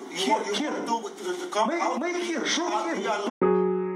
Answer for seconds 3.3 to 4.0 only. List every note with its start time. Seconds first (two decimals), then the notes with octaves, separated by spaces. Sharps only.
3.41 F#3 G#4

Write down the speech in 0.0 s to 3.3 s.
You, Here, you here. do uh, come Make, out. make here, show Uh, here, be a liar.